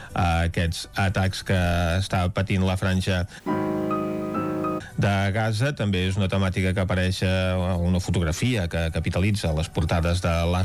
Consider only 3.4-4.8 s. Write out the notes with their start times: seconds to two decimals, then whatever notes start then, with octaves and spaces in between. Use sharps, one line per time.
3.46 G#2 D#3 F#3 B5
3.91 D#6
4.34 G#2 D#3 F#3 E6
4.64 D#6